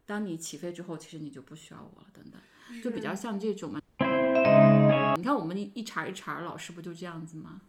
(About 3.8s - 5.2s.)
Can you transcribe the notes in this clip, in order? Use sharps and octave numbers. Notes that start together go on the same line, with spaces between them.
C4 E4 C5
E5
C#3 G#3 D#4 D#5
C#4 G#4 C#5 E5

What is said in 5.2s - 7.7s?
你看我们一一茬一茬老师不就这样子吗？